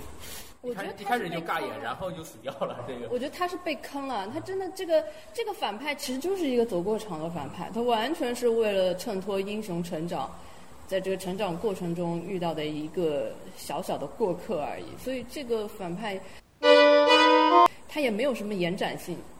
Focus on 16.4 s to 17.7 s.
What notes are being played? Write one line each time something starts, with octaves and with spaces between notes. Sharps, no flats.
D4 B4
D#4 B4
F4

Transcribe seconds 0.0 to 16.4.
我觉得一开始就尬演，然后就死掉了。这个，我觉得他是被坑了。他真的这个这个反派其实就是一个走过场的反派，他完全是为了衬托英雄成长，在这个成长过程中遇到的一个小小的过客而已。所以这个反派